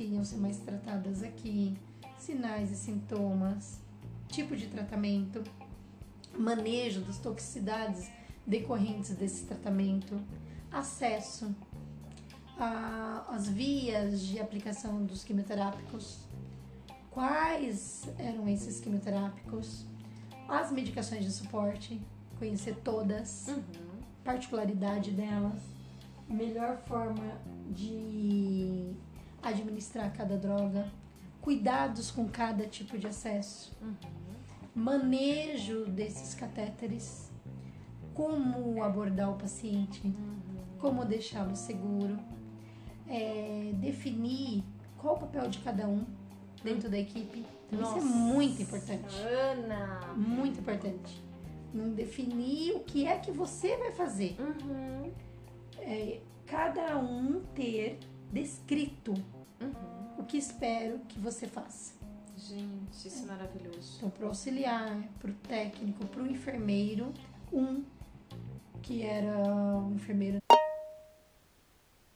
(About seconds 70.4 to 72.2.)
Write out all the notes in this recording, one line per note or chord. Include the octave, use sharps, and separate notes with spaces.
D#5 A#5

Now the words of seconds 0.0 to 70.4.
iam ser mais tratadas aqui? Sinais e sintomas, tipo de tratamento, manejo das toxicidades decorrentes desse tratamento, acesso às vias de aplicação dos quimioterápicos, quais eram esses quimioterápicos, as medicações de suporte, conhecer todas, Uhum. particularidade delas, melhor forma de administrar cada droga, cuidados com cada tipo de acesso, manejo desses catéteres, como abordar o paciente, como deixá-lo seguro, é, definir qual o papel de cada um dentro da equipe. Então, isso é Nossa. muito importante. Ana! Muito importante. Em definir o que é que você vai fazer. Uhum. É, cada um ter descrito Uhum. o que espero que você faça. Gente, isso é maravilhoso. Então, pro auxiliar, pro técnico, pro enfermeiro, um que era um enfermeiro